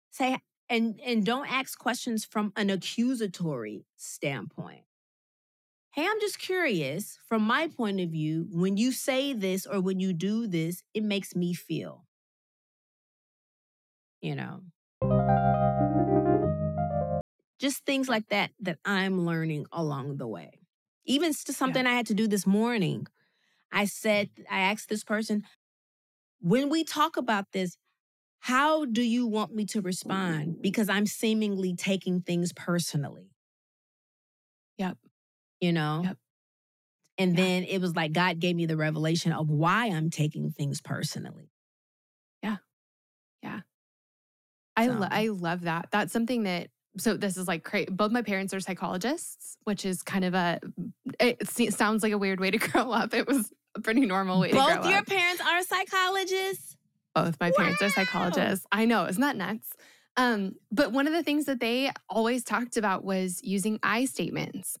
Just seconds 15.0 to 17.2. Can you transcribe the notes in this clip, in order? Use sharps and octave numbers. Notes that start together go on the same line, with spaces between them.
C2 C3 G3 C5
D#5
F5
G5
F5
D#5
D4
D#4
F4
G4
D#4
F4
G#4
F2 D#3 G#3 D#5
F5
D5
C5